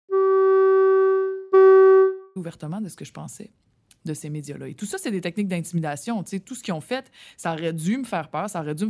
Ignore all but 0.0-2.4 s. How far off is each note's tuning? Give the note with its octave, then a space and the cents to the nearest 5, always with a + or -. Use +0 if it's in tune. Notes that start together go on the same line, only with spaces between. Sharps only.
G4 -40
G4 -45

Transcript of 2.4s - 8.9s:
ouvertement de ce que je pensais. de ces médias-là. Et tout ça, c'est des techniques d'intimidation. Tout ce qu'ils ont fait, ça aurait dû me faire peur, ça aurait dû me